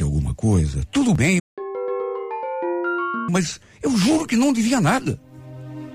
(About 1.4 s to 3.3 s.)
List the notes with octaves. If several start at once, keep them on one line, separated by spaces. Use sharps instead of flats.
G4
B4
G4
A#4
C6
A5
C5
F4
F6
C#6
A#3